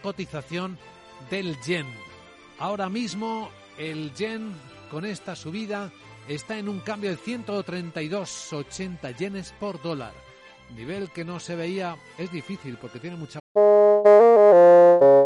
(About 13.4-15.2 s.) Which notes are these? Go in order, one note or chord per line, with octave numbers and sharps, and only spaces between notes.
G#3
G#3
A#3
G#3
F3
C#3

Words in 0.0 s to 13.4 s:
cotización del yen. Ahora mismo el yen con esta subida está en un cambio de 132,80 yenes por dólar. Nivel que no se veía, es difícil porque tiene mucha